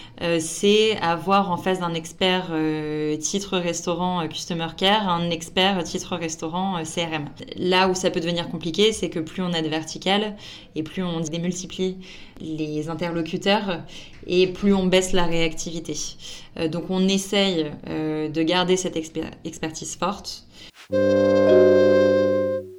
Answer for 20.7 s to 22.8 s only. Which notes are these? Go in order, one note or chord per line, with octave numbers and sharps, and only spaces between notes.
G2 C5
F#4 D#5